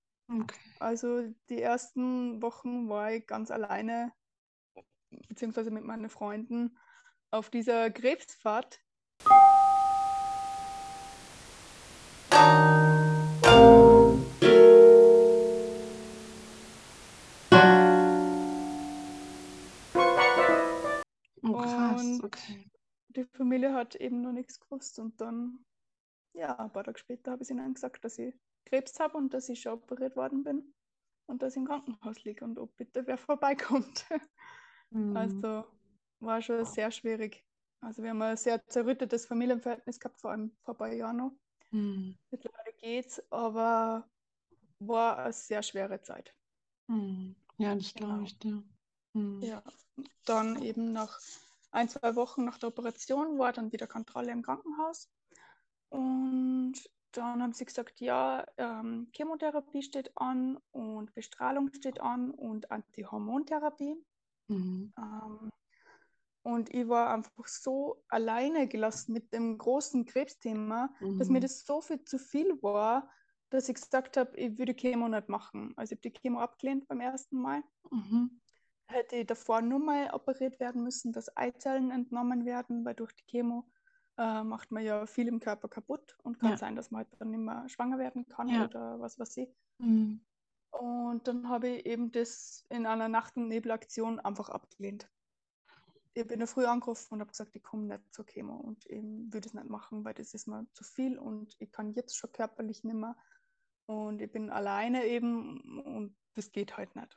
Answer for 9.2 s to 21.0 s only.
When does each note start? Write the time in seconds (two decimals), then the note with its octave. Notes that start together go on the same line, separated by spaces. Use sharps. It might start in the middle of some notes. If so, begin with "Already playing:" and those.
9.26 G5 D#6
12.32 D#3 F#3 D4 D#4
13.44 A1 C3 G3 F4 A#4 F5
14.42 F#3 A3 A#4
17.52 F#3 D4 F4 F#4
19.95 F4 B4 C5 C#6
20.16 B4 D5 F#5 A#5 B5 C#6
20.37 F4 B4 C5 D5 E5
20.49 E4 D#5
20.84 D5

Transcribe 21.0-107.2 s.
Oh, krass. Und Okay. die Familie hat eben noch nichts gewusst. Und dann, ja, ein paar Tage später habe ich ihnen gesagt, dass ich Krebs habe und dass ich schon operiert worden bin und dass ich im Krankenhaus liege und ob bitte wer vorbeikommt. Hm. Also war schon sehr schwierig. Also wir haben ein sehr zerrüttetes Familienverhältnis gehabt, vor allem vor ein paar Jahren noch. Hm. Mittlerweile geht's, aber war eine sehr schwere Zeit. Hm. Ja, das Genau. glaube ich dir. Hm. Ja, dann eben nach ein, zwei Wochen nach der Operation war dann wieder Kontrolle im Krankenhaus. Und dann haben sie gesagt, ja, ähm, Chemotherapie steht an und Bestrahlung steht an und Antihormontherapie. Hm. Ähm, und ich war einfach so alleine gelassen mit dem großen Krebsthema, dass mir Hm. das so viel zu viel war, dass ich gesagt habe, ich würde Chemo nicht machen. Also ich habe die Chemo abgelehnt beim ersten Mal. Mhm. Hätte ich davor nur mal operiert werden müssen, dass Eizellen entnommen werden, weil durch die Chemo äh, macht man ja viel im Körper kaputt und kann Ja. sein, dass man halt dann nicht mehr schwanger werden kann Ja. oder was weiß ich. Hm. Und dann habe ich eben das in einer Nacht- und Nebelaktion einfach abgelehnt. Ich bin da früh angerufen und habe gesagt, ich komme nicht zur Chemo und ich würde es nicht machen, weil das ist mir zu viel und ich kann jetzt schon körperlich nicht mehr und ich bin alleine eben und das geht halt nicht.